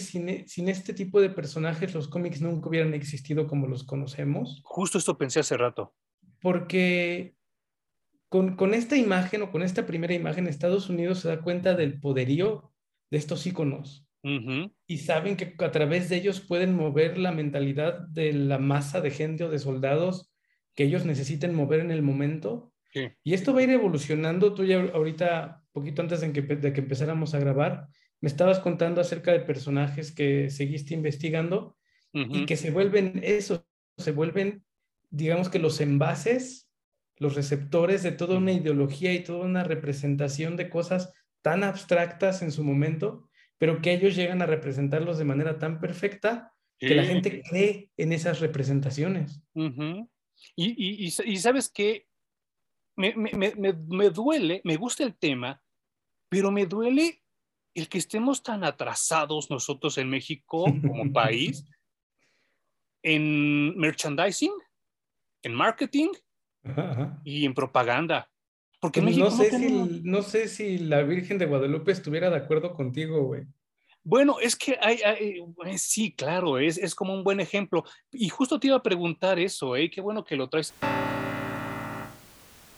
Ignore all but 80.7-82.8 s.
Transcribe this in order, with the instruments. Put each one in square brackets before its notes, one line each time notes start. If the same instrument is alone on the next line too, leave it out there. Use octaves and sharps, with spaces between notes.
[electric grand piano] A1 C3 D4 C#5 A5 E7